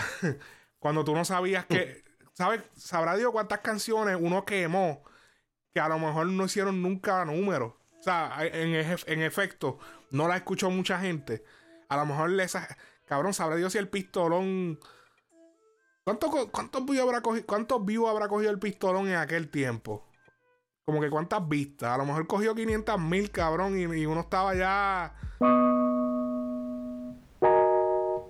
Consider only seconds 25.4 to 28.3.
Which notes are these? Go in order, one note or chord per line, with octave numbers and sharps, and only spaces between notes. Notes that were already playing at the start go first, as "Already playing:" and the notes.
B3 D#5 C#6 D#6
F#4 A#4 D#5 G#5 A#5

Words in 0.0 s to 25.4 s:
cuando tú no sabías que. ¿Sabes? Sabrá Dios cuántas canciones uno quemó que a lo mejor no hicieron nunca números. O sea, en, en efecto, no la escuchó mucha gente. A lo mejor esa. Cabrón, sabrá Dios si el pistolón. ¿Cuántos cuántos views habrá cogido, cuántos views habrá cogido el pistolón en aquel tiempo? Como que cuántas vistas. A lo mejor cogió 500 mil, cabrón, y, y uno estaba ya